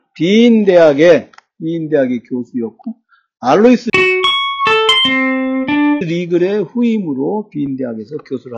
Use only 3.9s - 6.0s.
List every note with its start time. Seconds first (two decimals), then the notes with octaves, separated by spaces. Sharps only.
3.94 F#4
4.24 C#6
4.67 A4
4.89 C6
5.05 C4
5.68 D4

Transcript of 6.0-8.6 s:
리글의 후임으로 비인 대학에서 교수를